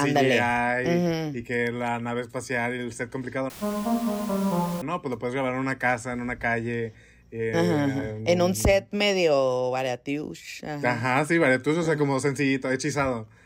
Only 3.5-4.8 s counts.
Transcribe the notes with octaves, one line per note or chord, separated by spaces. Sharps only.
G#3
A#3
G#3
G3
F3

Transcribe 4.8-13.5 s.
No, pues lo puedes grabar en una casa, en una calle. eh. En un set medio variatiush. Ajá. Ajá, sí, variatus, o sea, como sencillito, hechizado.